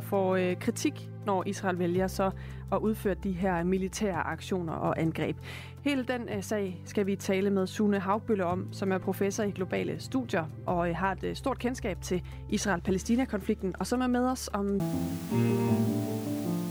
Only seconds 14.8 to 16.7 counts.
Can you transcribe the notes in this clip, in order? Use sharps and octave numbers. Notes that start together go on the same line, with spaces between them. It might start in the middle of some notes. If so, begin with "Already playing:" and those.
Already playing: E3
F2
F2
A#2 G3 A#3
G3
A2
D3
A3
D3
F3